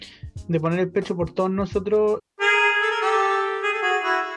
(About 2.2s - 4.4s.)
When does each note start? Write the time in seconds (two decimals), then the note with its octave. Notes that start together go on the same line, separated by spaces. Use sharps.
2.40 G#4 A#4
2.82 A4
2.91 A#4
3.02 G4 A4
3.63 G#4
3.73 A4
3.82 F#4 G#4
4.03 E4 F#4